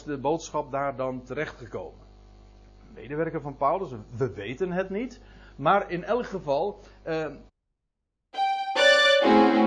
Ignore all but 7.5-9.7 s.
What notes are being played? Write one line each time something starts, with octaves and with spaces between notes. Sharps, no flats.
G5
C#5 D5 D6 F#6 A6
A3 C4 C#4 E4 F#4 G#4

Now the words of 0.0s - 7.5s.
de boodschap daar dan terechtgekomen? Medewerker van Paulus, we weten het niet. Maar in elk geval, eh,